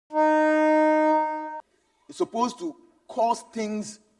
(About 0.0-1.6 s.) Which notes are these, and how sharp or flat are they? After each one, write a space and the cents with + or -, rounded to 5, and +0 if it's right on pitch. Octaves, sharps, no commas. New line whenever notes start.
D#4 -15